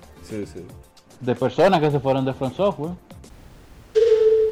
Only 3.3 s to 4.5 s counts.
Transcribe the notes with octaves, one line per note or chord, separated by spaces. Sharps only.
A4
A#4
A4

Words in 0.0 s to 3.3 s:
Sí, sí. de personas que se fueron de Front Software,